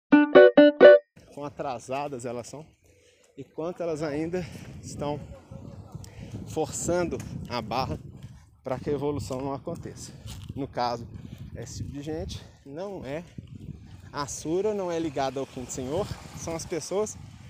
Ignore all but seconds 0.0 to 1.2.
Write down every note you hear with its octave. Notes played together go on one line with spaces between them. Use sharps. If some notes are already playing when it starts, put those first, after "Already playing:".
D4
F#4 B4 D5
D4
F#4 B4 D5